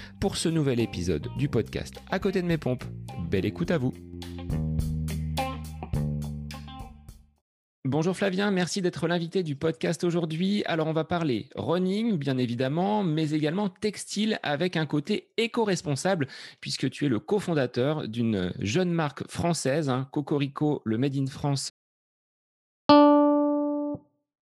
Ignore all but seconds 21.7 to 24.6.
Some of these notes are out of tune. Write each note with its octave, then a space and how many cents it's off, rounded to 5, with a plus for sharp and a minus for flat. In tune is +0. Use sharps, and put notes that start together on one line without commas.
D4 -10